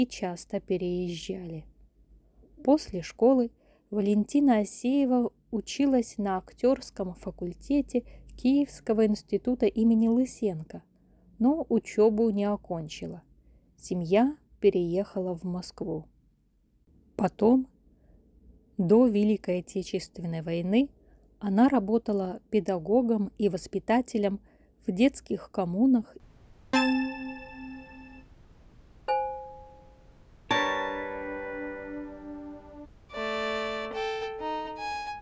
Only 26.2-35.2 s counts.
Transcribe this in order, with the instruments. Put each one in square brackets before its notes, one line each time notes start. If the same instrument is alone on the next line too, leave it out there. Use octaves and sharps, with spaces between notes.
[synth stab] C4 G#5 A5 A6 E7
[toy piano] C5 G#5
[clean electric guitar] G3 A#4 C#5 [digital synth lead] D4 [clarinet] B4 [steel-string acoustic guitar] A5
[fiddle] A3 D5
A4 G5
D#4
G#5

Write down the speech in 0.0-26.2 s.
часто переезжали. После школы Валентина Осеева училась на актерском факультете Киевского института имени Лысенко, но учебу не окончила. Семья переехала в Москву. Потом, до Великой Отечественной войны, она работала педагогом и воспитателем в детских коммунах